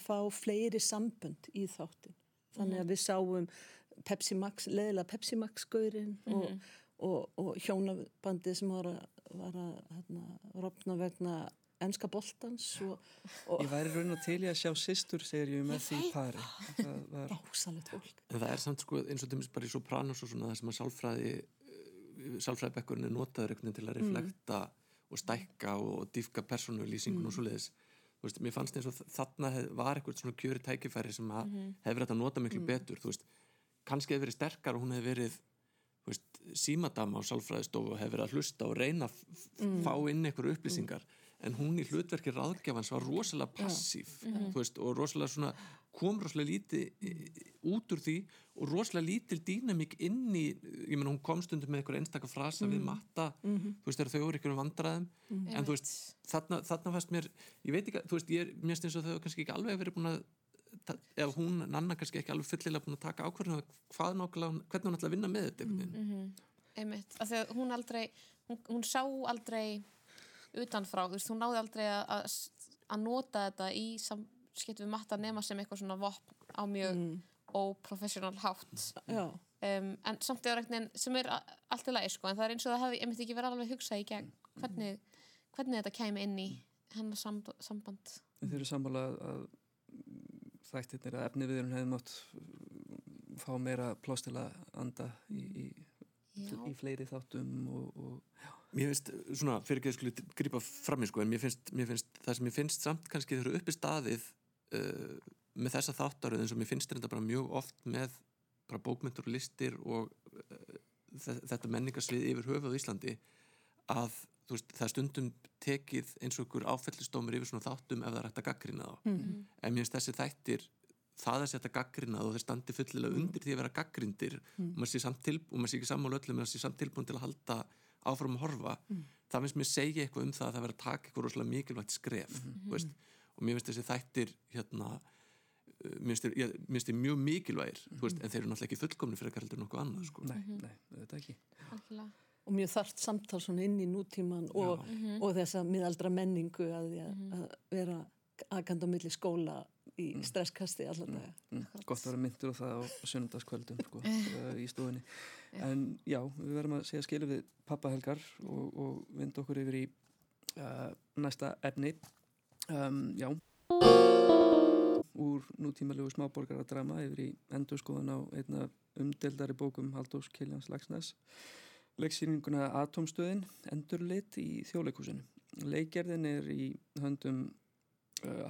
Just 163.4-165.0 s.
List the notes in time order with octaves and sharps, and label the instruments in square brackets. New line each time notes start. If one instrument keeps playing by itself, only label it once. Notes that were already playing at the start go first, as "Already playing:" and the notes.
[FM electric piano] F4
[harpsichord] F3 A#3 C#4 [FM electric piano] F#4
[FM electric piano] E4
E4
D#4